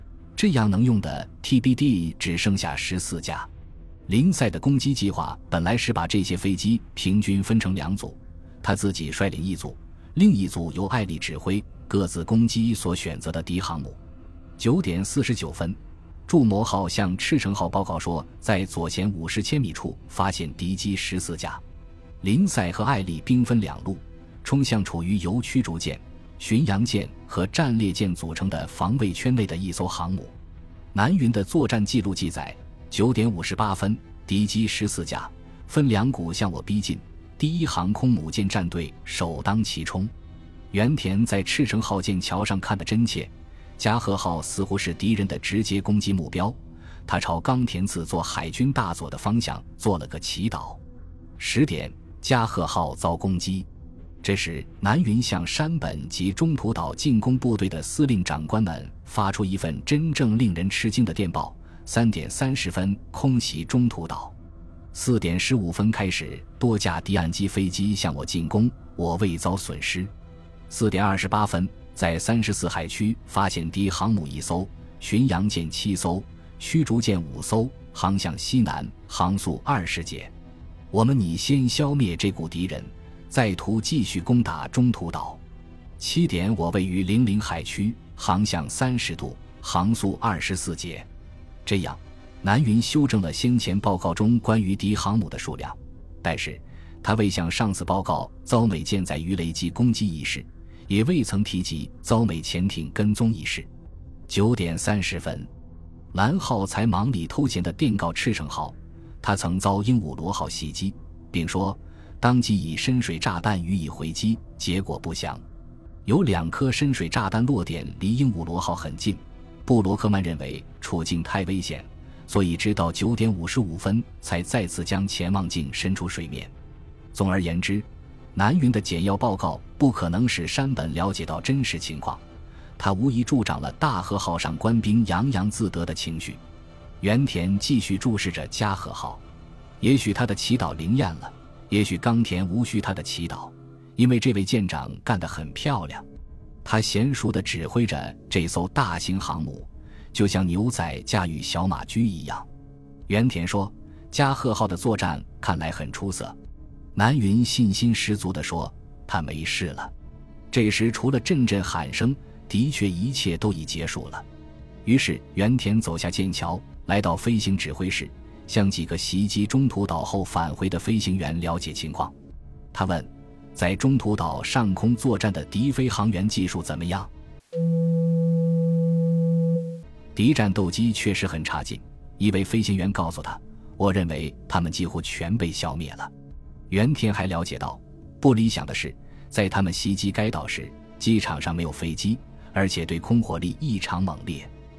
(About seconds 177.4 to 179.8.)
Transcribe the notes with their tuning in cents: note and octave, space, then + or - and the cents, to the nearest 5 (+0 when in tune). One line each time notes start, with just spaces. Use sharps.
E3 +15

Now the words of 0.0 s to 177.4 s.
这样能用的 TBD 只剩下十四架。林赛的攻击计划本来是把这些飞机平均分成两组，他自己率领一组，另一组由艾利指挥，各自攻击所选择的敌航母。九点四十九分，筑摩号向赤城号报告说，在左舷五十千米处发现敌机十四架。林赛和艾丽兵分两路，冲向处于由驱逐舰、巡洋舰和战列舰组成的防卫圈内的一艘航母。南云的作战记录记载：九点五十八分，敌机十四架，分两股向我逼近。第一航空母舰战队首当其冲。原田在赤城号舰桥上看得真切，加贺号似乎是敌人的直接攻击目标。他朝冈田次做海军大佐的方向做了个祈祷。十点。加贺号遭攻击，这时南云向山本及中途岛进攻部队的司令长官们发出一份真正令人吃惊的电报：三点三十分空袭中途岛，四点十五分开始多架敌岸机飞机向我进攻，我未遭损失。四点二十八分，在三十四海区发现敌航母一艘，巡洋舰七艘，驱逐舰五艘，航向西南，航速二十节。我们拟先消灭这股敌人，再图继续攻打中途岛。七点，我位于零陵海区，航向三十度，航速二十四节。这样，南云修正了先前报告中关于敌航母的数量，但是他未向上司报告遭美舰载鱼雷机攻击一事，也未曾提及遭美潜艇跟踪一事。九点三十分，蓝号才忙里偷闲的电告赤城号，他曾遭鹦鹉螺号袭击，并说当即以深水炸弹予以回击，结果不详。有两颗深水炸弹落点离鹦鹉螺号很近，布罗克曼认为处境太危险。所以，直到九点五十五分才再次将潜望镜伸出水面。总而言之，南云的简要报告不可能使山本了解到真实情况，他无疑助长了大和号上官兵洋洋自得的情绪。原田继续注视着加贺号，也许他的祈祷灵验了，也许冈田无需他的祈祷，因为这位舰长干得很漂亮，他娴熟地指挥着这艘大型航母。就像牛仔驾驭小马驹一样，原田说：“加贺号的作战看来很出色。”南云信心十足地说：“他没事了。”这时，除了阵阵喊声，的确一切都已结束了。于是，原田走下舰桥，来到飞行指挥室，向几个袭击中途岛后返回的飞行员了解情况。他问：“在中途岛上空作战的敌飞行员技术怎么样？”